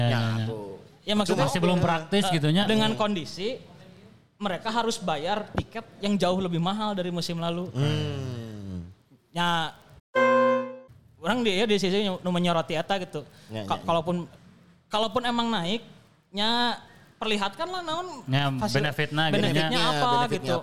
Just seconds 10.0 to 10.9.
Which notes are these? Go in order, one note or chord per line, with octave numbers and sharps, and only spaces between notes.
B2 C5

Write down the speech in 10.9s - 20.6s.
orang dia di sisi menyoroti eta gitu. Ya, ya, ya. Kalaupun kalaupun emang naiknya perlihatkan lah naon Ya, benefitnya gitu, benefitnya Ya, apa benefitnya gitu.